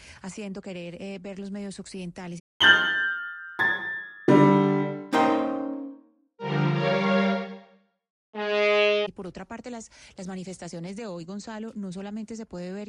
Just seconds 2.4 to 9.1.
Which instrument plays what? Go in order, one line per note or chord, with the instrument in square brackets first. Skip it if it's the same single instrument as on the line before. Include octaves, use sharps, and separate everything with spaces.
[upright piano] F6 G6 A6 F#7 G7
G#6 A6
D3 G3
[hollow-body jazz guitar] A#3 C#4 D#4 A#4 C5 G5
[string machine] D3 F3 G3 A#4
G3 A#4 C#5 F5
[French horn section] G#3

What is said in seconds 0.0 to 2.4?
haciendo querer eh, ver los medios occidentales.